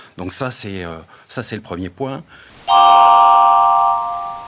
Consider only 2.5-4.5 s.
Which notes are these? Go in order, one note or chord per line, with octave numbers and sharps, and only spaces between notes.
F5 G5 A#5 C6 D6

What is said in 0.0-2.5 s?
Donc ça, c'est ça, c'est le premier point.